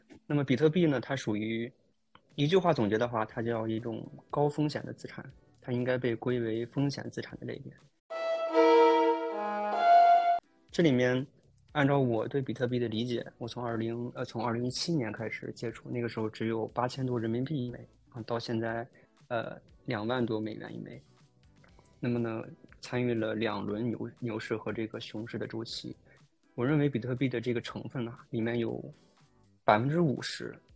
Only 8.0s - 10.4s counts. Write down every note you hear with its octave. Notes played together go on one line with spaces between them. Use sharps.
E5
E4 A#4
G#3
F5 F#5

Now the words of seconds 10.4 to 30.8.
这里面，按照我对比特币的理解，我从二零呃从二零一七年开始接触，那个时候只有八千多人民币一枚啊，到现在呃两万多美元一枚。那么呢，参与了两轮牛牛市和这个熊市的周期。我认为比特币的这个成分呢，里面有百分之五十